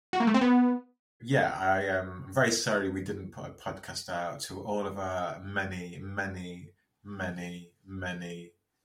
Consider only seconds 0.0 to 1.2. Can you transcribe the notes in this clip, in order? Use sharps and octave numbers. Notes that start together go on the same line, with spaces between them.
F#4
A#3
A3
C4
B3